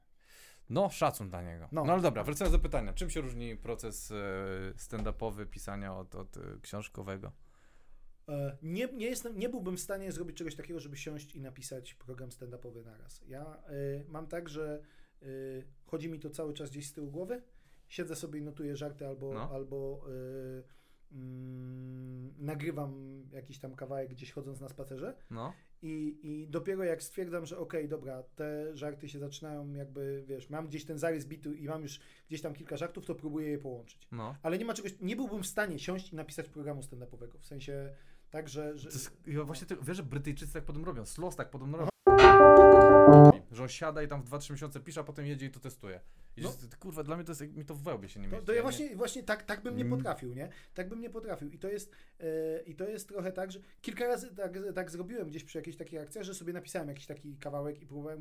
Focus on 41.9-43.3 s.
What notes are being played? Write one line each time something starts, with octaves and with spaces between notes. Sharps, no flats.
G4
G4
D4
G4
G4
D4
D3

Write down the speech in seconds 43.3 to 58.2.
robi, że on siada i tam w 2-3 miesiące pisze, a potem jedzie i to testuje. I No. że, kurwa, dla mnie to jest, mi to w wełbie się nie To, mieści. to ja nie- właśnie, właśnie tak, tak bym nie Mm. potrafił, nie? Tak bym nie potrafił. I to jest, e, i to jest trochę tak, że kilka razy tak, tak zrobiłem gdzieś przy jakiejś takiej akcji, że sobie napisałem jakiś taki kawałek i próbowałem Tak.